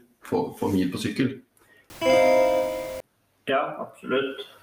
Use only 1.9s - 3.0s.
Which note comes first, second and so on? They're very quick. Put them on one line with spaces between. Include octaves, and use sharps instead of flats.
E4 C4 F5 D#4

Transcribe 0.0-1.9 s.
få, få mil på sykkel.